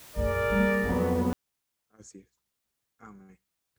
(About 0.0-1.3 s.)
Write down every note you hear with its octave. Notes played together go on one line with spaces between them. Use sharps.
A#1 F#2 G#4 A#4 D5
G3 A#3
F2 F#3 B3 D#4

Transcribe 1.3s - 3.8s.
Así es. Amén.